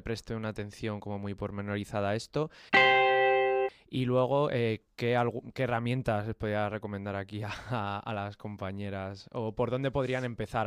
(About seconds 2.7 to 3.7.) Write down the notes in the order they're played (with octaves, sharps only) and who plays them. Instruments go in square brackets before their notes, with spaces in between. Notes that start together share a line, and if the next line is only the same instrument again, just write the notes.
[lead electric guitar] G4 C5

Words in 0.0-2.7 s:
preste una atención como muy pormenorizada a esto.